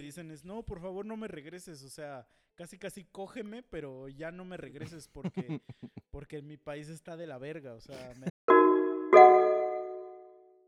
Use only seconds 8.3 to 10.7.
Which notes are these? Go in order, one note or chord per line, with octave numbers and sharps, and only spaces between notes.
D#4 F#4 A#4
F#4 A4 D#5 F#5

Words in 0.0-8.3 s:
dicen es, no, por favor no me regreses, o sea, casi casi cógeme, pero ya no me regreses porque, porque mi país está de la verga, o sea, me